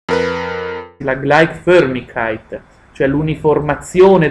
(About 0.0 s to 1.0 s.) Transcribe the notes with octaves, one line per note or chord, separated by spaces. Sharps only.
F2 A#4 B4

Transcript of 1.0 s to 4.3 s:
la Gleichförmigkeit, cioè l'uniformazione